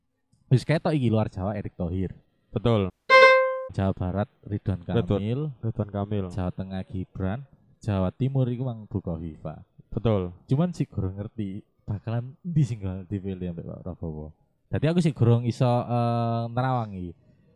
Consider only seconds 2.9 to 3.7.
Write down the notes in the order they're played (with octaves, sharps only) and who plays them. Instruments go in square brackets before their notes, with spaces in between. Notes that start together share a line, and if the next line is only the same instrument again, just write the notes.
[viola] C5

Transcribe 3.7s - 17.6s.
Jawa Barat Ridwan Betul. Kamil, Ridwan Kamil. Jawa Tengah Gibran, Jawa Timur iku mang Bukoviva. Betul. Cuman sih kurang ngerti bakalan di single dipilih ambek Pak Prabowo. Jadi aku sih kurang iso eh, nerawangi.